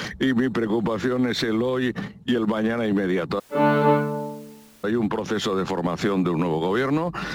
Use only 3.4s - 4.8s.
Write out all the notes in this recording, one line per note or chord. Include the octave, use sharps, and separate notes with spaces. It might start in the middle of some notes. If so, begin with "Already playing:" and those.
D3 A3 D4 A4